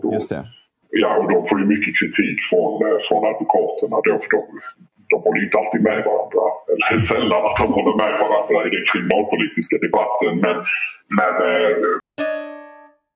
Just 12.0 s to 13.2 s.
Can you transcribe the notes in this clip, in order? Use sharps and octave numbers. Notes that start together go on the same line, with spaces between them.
D4 C#5 D#5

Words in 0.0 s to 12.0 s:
Då, Just det. Ja, och de får ju mycket kritik från, eh, från advokaterna då för de, de håller inte alltid med varandra. Eller sällan att de håller med varandra i den kriminalpolitiska debatten. Men, men eh,